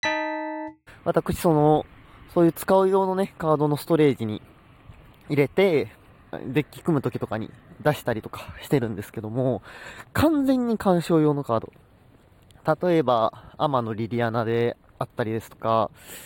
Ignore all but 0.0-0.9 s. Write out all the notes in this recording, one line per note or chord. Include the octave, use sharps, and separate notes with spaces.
D#4 A5 B6